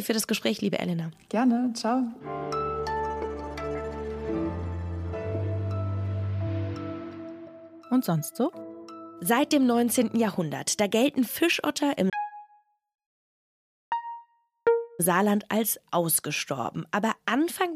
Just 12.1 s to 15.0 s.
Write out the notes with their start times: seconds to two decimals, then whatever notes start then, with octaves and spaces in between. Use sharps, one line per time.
12.13 G#5
13.92 A#5
14.67 A#4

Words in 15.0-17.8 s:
Saarland als ausgestorben. Aber Anfang